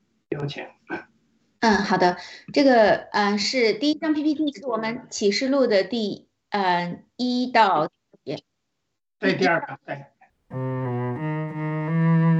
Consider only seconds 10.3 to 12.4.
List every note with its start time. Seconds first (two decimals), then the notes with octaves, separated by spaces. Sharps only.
10.52 C3
10.85 B2
11.20 D#3
11.54 D#3
11.88 E3